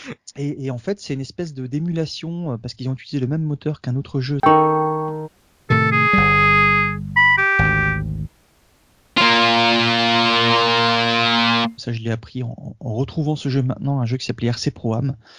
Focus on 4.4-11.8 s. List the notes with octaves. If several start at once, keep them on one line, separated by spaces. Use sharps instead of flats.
D#3 A4 G5 C#6
A2 C3 D#3 A4
G#4
G1 G3
B5
G4
G#1 D2
A#3 F4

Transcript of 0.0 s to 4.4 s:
Et, et en fait, c'est une espèce de d'émulation euh, parce qu'ils ont utilisé le même moteur qu'un autre jeu.